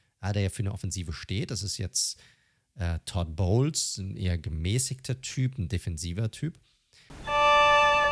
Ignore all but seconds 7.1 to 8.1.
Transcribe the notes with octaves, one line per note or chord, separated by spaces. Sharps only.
D5 A5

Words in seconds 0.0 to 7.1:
der ja für eine Offensive steht. Das ist jetzt äh, Todd Bowles, ein eher gemäßigter Typ, ein defensiver Typ.